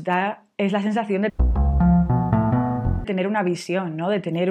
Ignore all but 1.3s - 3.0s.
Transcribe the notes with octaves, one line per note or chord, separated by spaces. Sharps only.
B1
C#2
F3
B2
A2
B2
F1